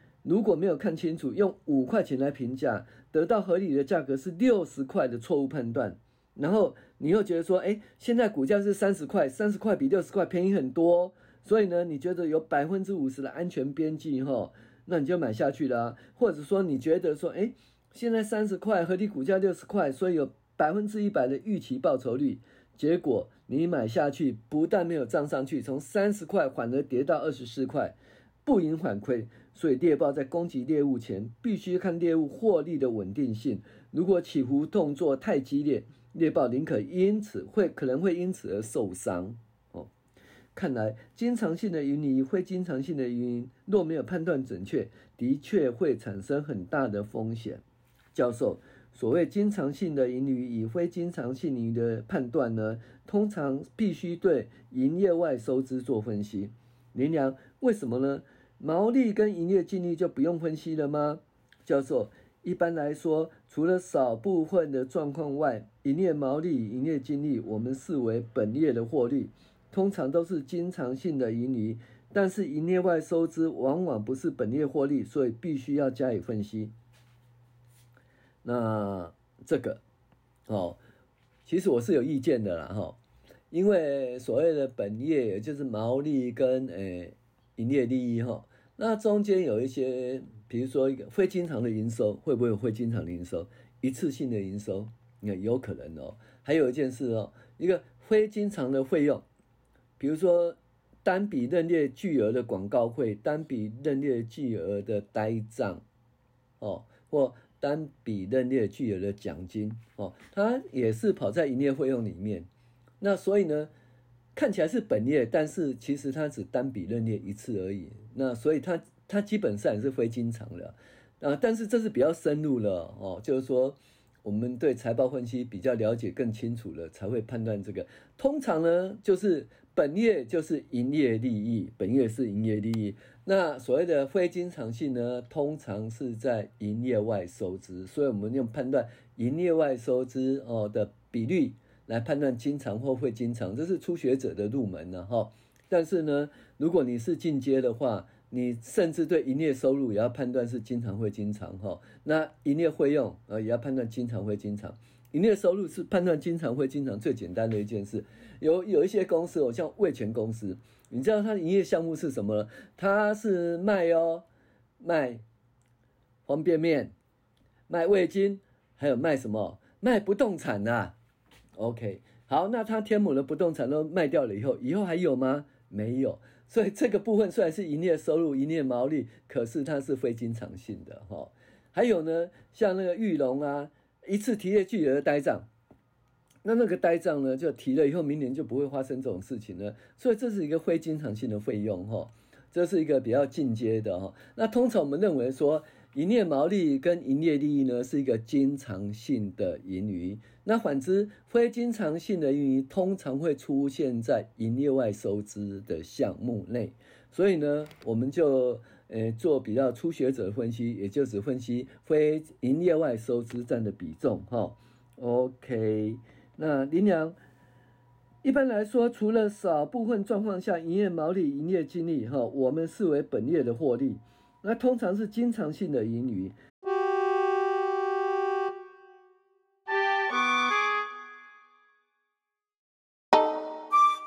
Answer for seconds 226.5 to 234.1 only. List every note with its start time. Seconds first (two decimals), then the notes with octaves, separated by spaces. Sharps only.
226.65 F#4 G4
229.68 G4 A5
230.12 B3 C#6 D6
230.50 G#4
233.13 D#4 A4
233.72 D6